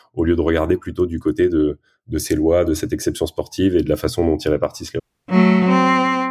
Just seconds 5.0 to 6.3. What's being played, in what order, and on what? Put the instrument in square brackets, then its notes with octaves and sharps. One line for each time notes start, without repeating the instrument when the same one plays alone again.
[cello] F#3 A3
C4